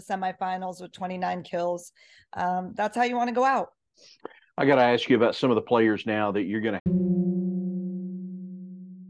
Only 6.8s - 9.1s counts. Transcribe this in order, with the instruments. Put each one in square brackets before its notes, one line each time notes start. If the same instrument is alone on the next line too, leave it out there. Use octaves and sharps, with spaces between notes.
[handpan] F3 F#3